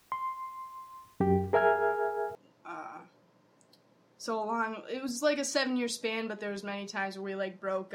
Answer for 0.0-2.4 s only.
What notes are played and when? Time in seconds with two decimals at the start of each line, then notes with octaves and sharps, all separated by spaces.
0.12 C6
1.20 F#2 G4
1.53 G#4 A#4 E5 G#5 F6 G#6